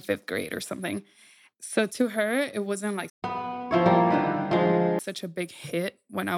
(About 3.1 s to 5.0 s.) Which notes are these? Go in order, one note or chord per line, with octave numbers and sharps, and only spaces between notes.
B3
F3 E4 C#5
G3 A#3
D3 D#3 B4
F3 G#3